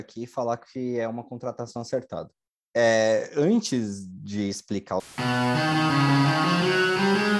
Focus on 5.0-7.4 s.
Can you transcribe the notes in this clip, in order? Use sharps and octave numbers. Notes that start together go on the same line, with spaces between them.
B2
D#3
D#3
C#3
C#3
D#3
F3
F#3
G3
G#3